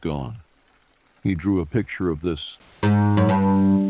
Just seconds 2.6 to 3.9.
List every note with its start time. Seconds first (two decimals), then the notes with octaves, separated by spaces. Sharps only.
2.83 G#2
3.17 F#2
3.29 G2